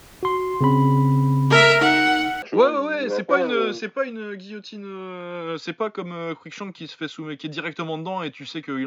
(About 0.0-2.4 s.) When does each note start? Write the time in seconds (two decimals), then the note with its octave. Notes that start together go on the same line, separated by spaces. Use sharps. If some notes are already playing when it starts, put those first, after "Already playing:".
0.23 F#4 C6
0.61 C#3 C4 B5
1.50 A#4 E5
1.81 D#4 F#5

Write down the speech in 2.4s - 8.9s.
Tu Ouais, vois, ouais, c'est pas une, euh, c'est pas une guillotine, euh, c'est pas comme euh, Quickshank qui se fait soumettre, qui est directement dedans et tu sais qu'il